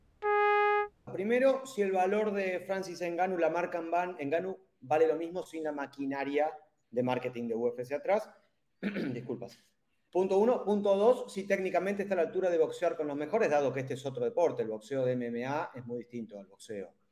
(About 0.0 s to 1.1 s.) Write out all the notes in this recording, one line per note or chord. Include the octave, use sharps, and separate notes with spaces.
G#4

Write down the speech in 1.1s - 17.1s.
Primero, si el valor de Francis Enganu, la marca Enganu, vale lo mismo sin la maquinaria de marketing de UFC atrás. Disculpas. Punto uno. Punto dos, si técnicamente está a la altura de boxear con los mejores, dado que este es otro deporte. El boxeo de MMA es muy distinto al boxeo.